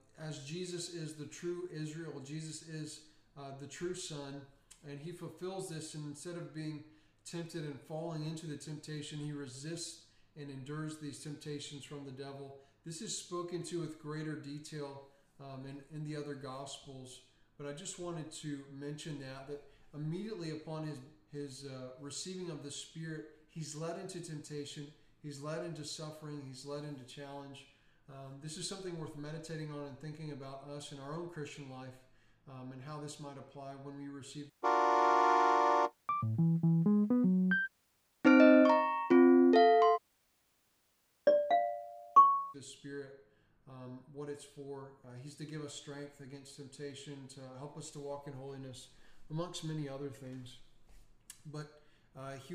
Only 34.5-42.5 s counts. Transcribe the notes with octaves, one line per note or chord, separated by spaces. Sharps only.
D4 F4 F#4 A#4 D5
D6
A2
E3
E3
G#3
B3
F#3
G6
C4 D#4 C5 F6 D7
D#5
A#5 C#6
C4 F4
A4 F5
C6
D5
F5
C#6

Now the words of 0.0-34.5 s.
as Jesus is the true Israel, Jesus is uh, the true Son, and he fulfills this. And instead of being tempted and falling into the temptation, he resists and endures these temptations from the devil. This is spoken to with greater detail um, in, in the other Gospels, but I just wanted to mention that that immediately upon his his uh, receiving of the Spirit, he's led into temptation, he's led into suffering, he's led into challenge. Um, this is something worth meditating on and thinking about us in our own Christian life um, and how this might apply when we receive